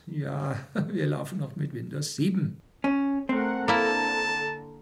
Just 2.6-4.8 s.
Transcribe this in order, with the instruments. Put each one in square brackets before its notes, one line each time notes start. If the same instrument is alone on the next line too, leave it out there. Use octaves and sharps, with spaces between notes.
[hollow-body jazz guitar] C#4
[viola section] A3 A#4 F#5 [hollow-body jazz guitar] C4
[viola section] D3 A4 A#5 [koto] A#3 E4 [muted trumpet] A5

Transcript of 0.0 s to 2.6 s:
Ja, wir laufen noch mit Windows 7.